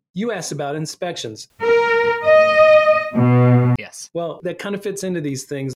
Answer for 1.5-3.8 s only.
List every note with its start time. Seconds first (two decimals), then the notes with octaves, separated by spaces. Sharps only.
1.64 A#4
2.25 D#5
3.15 B2